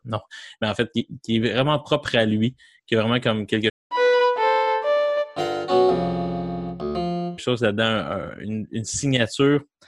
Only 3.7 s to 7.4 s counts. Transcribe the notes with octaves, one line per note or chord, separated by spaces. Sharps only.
B4 B5
A4 C5
D5
G2 D3 F4 A#4 F5 F#5
B2 F#3 B3 C#4 F#4
C2 F2 C#3
D2
F3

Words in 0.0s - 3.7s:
Non, mais en fait, qui, qui est vraiment propre à lui, qui est vraiment comme quelque